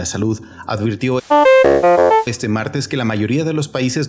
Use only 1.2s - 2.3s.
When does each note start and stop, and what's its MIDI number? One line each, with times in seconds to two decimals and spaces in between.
1.31 1.43 62
1.45 1.61 72
1.64 1.77 37
1.83 1.92 53
1.97 2.10 41
2.10 2.19 69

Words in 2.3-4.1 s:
este martes que la mayoría de los países